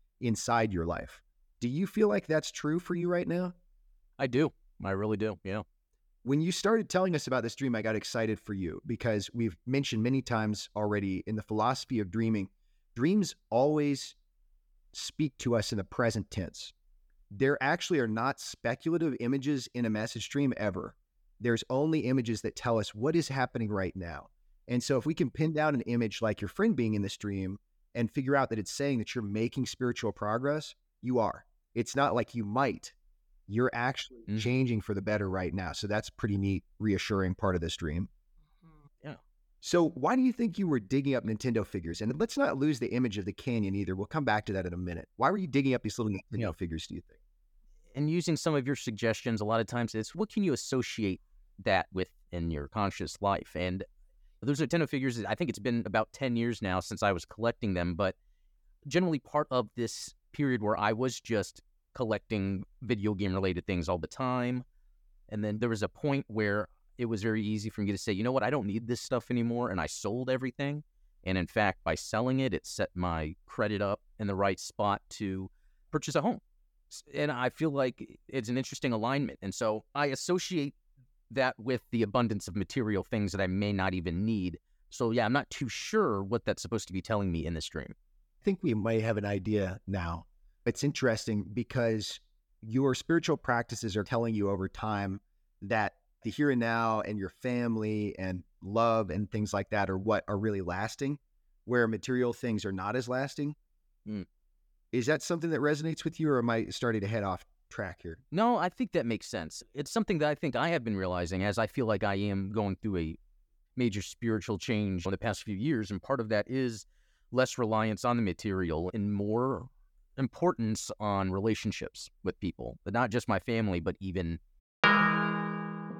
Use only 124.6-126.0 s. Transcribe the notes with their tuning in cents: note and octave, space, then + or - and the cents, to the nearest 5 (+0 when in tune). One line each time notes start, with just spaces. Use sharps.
E3 +0 G#3 -25 A#4 -15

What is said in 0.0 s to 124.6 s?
inside your life. Do you feel like that's true for you right now? I do. I really do. Yeah. When you started telling us about this dream, I got excited for you because we've mentioned many times already in the philosophy of dreaming, dreams always speak to us in the present tense. There actually are not speculative images in a message stream ever. There's only images that tell us what is happening right now. And so if we can pin down an image like your friend being in the stream and figure out that it's saying that you're making spiritual progress, you are. It's not like you might. You're actually mm-hmm. changing for the better right now. So that's pretty neat, reassuring part of this dream. So why do you think you were digging up Nintendo figures? And let's not lose the image of the canyon either. We'll come back to that in a minute. Why were you digging up these little Nintendo yeah. figures, do you think? And using some of your suggestions, a lot of times it's what can you associate that with in your conscious life? And those Nintendo figures, I think it's been about 10 years now since I was collecting them, but generally part of this period where I was just collecting video game related things all the time. And then there was a point where it was very easy for me to say, you know what, I don't need this stuff anymore. And I sold everything. And in fact, by selling it, it set my credit up in the right spot to purchase a home. And I feel like it's an interesting alignment. And so I associate that with the abundance of material things that I may not even need. So yeah, I'm not too sure what that's supposed to be telling me in this dream. I think we might have an idea now. It's interesting because your spiritual practices are telling you over time that the here and now and your family and love and things like that are what are really lasting, where material things are not as lasting. Mm. Is that something that resonates with you, or am I starting to head off track here. No, I think that makes sense. It's something that I think I have been realizing as I feel like I am going through a major spiritual change in the past few years. And part of that is less reliance on the material and more importance on relationships with people, but not just my family, but even